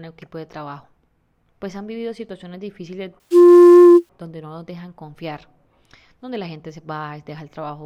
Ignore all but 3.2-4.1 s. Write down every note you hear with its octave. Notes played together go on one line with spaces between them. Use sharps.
F4